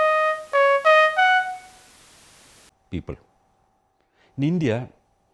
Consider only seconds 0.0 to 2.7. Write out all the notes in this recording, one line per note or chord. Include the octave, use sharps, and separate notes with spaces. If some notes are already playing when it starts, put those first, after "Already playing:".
Already playing: D#5
C#5
D#5
F#5